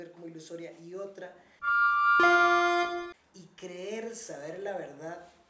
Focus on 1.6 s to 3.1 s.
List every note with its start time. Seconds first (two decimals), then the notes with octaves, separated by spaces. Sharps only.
1.64 D6 F6
2.20 F4 F5